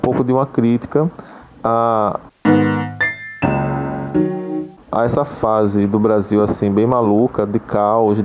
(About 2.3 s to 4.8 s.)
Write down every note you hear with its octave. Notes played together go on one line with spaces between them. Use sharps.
G#2 D#3 B3
A6 C7
F#1 C#2 E7
D#3 F#3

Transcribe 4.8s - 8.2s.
a essa fase do Brasil assim bem maluca, de caos,